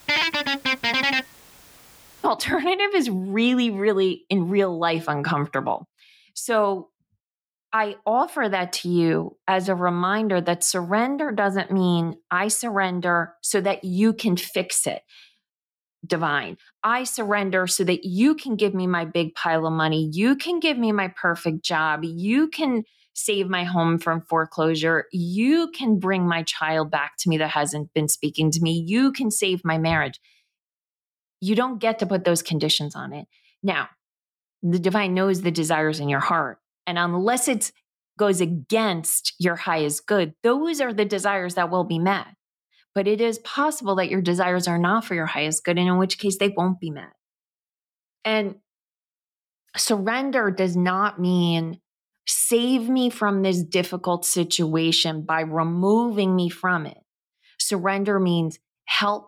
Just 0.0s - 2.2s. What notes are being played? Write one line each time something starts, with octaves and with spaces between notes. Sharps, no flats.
D4
D#4
E4
D4
C#4
C4
A#3
C4
C#4
C4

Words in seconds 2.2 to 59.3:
alternative is really, really in real life uncomfortable. So I offer that to you as a reminder that surrender doesn't mean I surrender so that you can fix it. Divine, I surrender so that you can give me my big pile of money. You can give me my perfect job. You can save my home from foreclosure. You can bring my child back to me that hasn't been speaking to me. You can save my marriage. You don't get to put those conditions on it. Now, the divine knows the desires in your heart. And unless it goes against your highest good, those are the desires that will be met. But it is possible that your desires are not for your highest good, and in which case they won't be met. And surrender does not mean save me from this difficult situation by removing me from it. Surrender means help